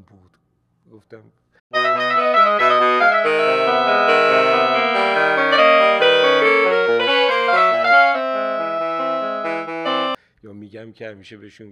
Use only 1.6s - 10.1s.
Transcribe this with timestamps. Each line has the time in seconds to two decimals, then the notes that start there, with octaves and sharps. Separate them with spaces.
1.73 B2 D#5
1.84 E5
1.93 B2 D#5
2.09 E5
2.15 B3
2.20 D#5
2.33 G#3 E5
2.45 D#5
2.57 B2 E5
2.70 D#5
2.79 B2
3.00 G#3 F5
3.12 E5
3.22 D#3 D#5
3.37 E5
3.43 C3
3.65 B3
3.86 G#3
4.07 D#3
4.28 C3
4.50 B3
4.72 A#3
4.93 G3
5.14 D#3
5.35 C#4
5.51 D5
5.56 A#3 D#5
5.78 G3
5.99 D#3 B4
6.21 C#4
6.42 A#3 A4
6.64 F#3
6.71 A#4
6.85 A#2
7.00 B4
7.06 C#4
7.28 A#3 C5
7.48 F#3 F5
7.56 E5
7.71 A#2
7.84 F5
7.92 C#4
8.14 C4 E5
8.34 G#3
8.57 E3
8.77 E3
8.99 C4
9.21 G#3
9.41 E3
9.63 E3
9.84 C4 D5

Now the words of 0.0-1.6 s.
بود. گفتم